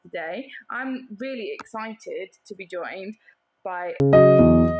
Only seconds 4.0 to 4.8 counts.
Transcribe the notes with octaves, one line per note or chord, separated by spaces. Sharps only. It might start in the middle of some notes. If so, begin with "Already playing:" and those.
Already playing: C#3
F#3 D#5
E2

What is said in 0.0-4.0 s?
today. I'm really excited to be joined by